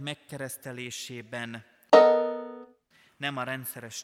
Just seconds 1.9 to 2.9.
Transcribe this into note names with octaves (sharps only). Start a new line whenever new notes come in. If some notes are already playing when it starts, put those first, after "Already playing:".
B3 A4 A#4 D#5 A#5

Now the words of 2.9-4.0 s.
nem a rendszeres